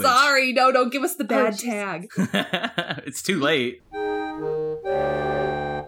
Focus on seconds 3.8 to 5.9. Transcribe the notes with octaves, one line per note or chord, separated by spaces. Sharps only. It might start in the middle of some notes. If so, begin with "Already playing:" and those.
D#4 G#4 G5
D#3
D2 G4 C#5 D5 G5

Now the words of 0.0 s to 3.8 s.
sorry. No, don't give us the bad jeez. tag. it's too late.